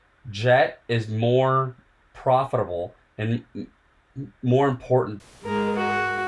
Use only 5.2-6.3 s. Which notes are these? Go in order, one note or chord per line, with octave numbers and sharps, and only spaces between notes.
G#2 G#3 A#4
F#4